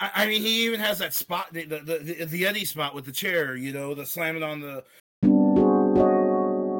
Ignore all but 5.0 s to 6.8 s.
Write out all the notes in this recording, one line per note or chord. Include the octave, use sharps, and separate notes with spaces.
G3 B3 C4 D4
F#4 G#4 C5
F#4 C#5 D#5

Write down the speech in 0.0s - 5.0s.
I, I mean, he even has that spot, the, the the the Eddie spot with the chair. You know, the slam it on the